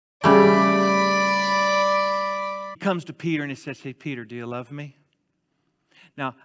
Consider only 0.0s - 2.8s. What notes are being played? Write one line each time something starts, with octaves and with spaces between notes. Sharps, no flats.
C#3 G3 A3 D5 B5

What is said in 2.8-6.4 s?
comes to Peter and he says, Hey, Peter, do you love me? Now,